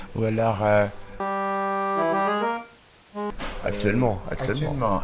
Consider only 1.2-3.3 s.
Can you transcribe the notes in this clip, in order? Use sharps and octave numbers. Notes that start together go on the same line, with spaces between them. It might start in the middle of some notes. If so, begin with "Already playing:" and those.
Already playing: G3 G4
E3 E4
G3 G4
G#3 G#4
A#3 A#4
G#3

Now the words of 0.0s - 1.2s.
ou alors euh,